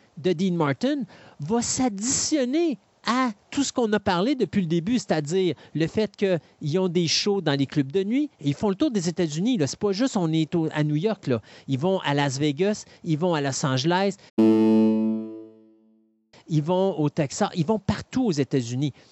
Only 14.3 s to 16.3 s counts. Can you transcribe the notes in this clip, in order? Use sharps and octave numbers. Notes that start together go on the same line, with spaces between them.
A2